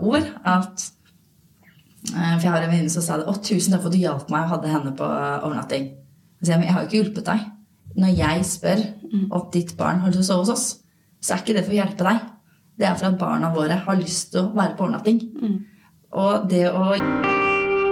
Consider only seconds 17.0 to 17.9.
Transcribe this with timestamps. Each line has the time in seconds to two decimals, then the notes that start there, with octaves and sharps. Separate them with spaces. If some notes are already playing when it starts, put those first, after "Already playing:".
Already playing: G2 D#3 C4
17.24 G4